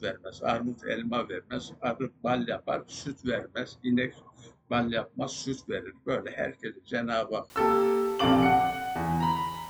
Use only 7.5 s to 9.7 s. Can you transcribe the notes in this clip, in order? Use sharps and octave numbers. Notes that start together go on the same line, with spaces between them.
A#3 G4 A4 E6
A#1 C3 A4 F5 D6 F#7
F#5 C#7
E2
A#5 B5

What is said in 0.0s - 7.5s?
vermez, armut elma vermez, arı bal yapar, süt vermez, inek bal yapmaz, süt verir. Böyle herkes Cenab-ı Hak